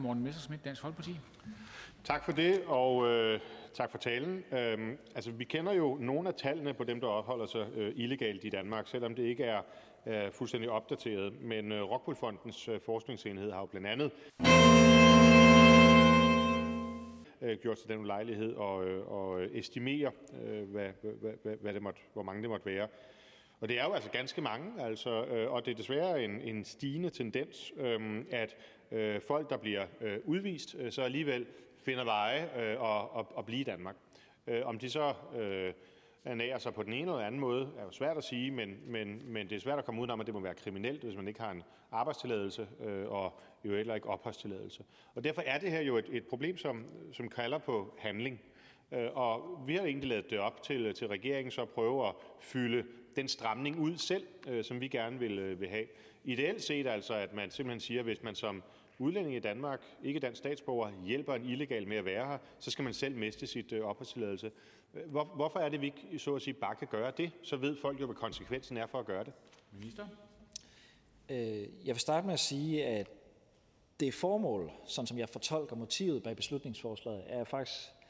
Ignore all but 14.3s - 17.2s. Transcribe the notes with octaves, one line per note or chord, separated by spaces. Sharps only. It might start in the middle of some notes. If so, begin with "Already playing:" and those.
E2 A#3 C5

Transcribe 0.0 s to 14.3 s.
Morten Messerschmidt, Dansk Folkeparti. Tak for det, og øh, tak for talen. Øhm, altså, vi kender jo nogle af tallene på dem, der opholder sig øh, illegalt i Danmark, selvom det ikke er øh, fuldstændig opdateret. Men øh, Rockwool øh, forskningsenhed har jo blandt andet